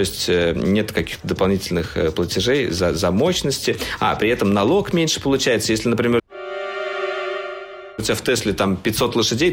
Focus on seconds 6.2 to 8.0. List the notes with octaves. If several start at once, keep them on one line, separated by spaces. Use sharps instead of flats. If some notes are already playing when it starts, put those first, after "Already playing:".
F#4 G4 D5 D#5 F5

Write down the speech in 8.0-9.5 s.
у тебя в Тесле там 500 лошадей,